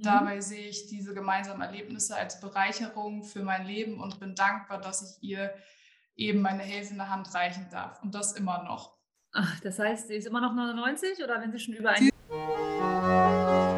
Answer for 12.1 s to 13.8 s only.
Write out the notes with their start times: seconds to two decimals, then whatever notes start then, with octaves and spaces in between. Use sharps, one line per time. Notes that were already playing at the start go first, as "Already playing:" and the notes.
12.30 D#3 A#4
12.48 A#4
12.54 D#3 G#4
12.78 F#3 F#4
13.01 F#2 F#4
13.24 F#3 G#4
13.46 F#2 G#4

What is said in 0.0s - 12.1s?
Dabei sehe ich diese gemeinsamen Erlebnisse als Bereicherung für mein Leben und bin dankbar, dass ich ihr eben meine helfende Hand reichen darf. Und das immer noch. Ach, das heißt, sie ist immer noch 99 oder wenn sie schon über ein sie